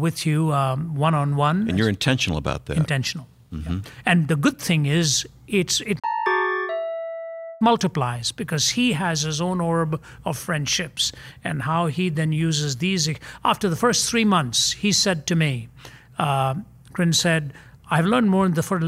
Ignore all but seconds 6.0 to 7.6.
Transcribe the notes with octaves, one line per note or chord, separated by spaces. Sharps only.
A5 A#5
F#4 G#4 C#6 D6 A6
E5